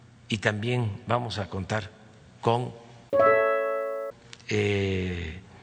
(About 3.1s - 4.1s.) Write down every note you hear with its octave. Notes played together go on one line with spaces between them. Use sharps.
C#5
E5
A4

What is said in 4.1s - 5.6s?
eh,